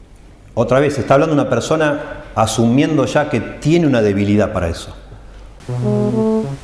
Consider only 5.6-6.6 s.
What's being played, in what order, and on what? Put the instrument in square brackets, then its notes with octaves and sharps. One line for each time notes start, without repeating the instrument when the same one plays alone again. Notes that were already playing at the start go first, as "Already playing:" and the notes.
[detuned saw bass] B2
[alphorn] G#3
A3
[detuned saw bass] C#3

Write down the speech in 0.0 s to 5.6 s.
Otra vez, está hablando una persona asumiendo ya que tiene una debilidad para eso